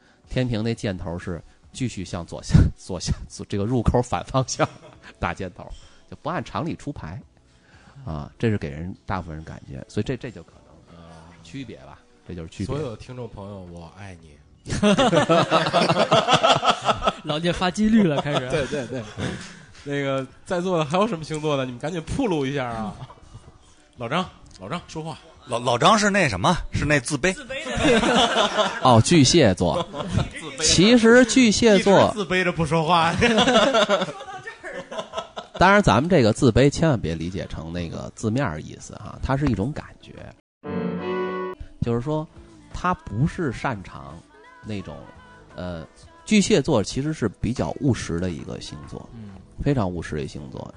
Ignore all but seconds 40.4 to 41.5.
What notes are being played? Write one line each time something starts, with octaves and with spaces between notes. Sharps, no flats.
F#2 D3 F3 A#3
F#3 D4 F#4 B4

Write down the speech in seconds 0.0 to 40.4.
天平那箭头是继续向左下、左下这个入口反方向打箭头，就不按常理出牌啊。这是给人大部分人感觉，所以这这就可能区别吧，这就是区别。所有听众朋友，我爱你。老聂发几率了，开始。对对对，那个在座的还有什么星座的？你们赶紧铺路一下啊！老张，老张说话。老老张是那什么？是那自卑？自卑的 哦，巨蟹座。其实巨蟹座自卑着不说话。说到这儿了，当然，咱们这个自卑千万别理解成那个字面意思哈，它是一种感觉，